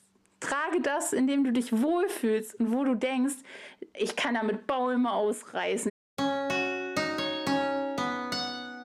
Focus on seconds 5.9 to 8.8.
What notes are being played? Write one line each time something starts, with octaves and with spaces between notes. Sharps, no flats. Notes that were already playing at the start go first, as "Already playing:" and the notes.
C#4
F#4
D#4
C#5
C#4
B3
F#5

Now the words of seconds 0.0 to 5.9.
Trage das, in dem du dich wohlfühlst und wo du denkst, ich kann damit Bäume ausreißen.